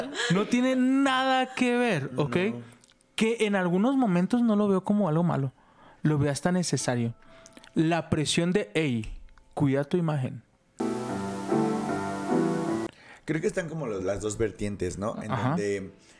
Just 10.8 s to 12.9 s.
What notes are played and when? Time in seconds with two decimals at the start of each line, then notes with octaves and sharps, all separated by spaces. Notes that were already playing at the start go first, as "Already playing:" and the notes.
Already playing: B2 A3 E4 G4
11.09 G2
11.49 D3 A3 E4 G4
11.89 G2
12.28 E3 G3 B3 F#4
12.68 A2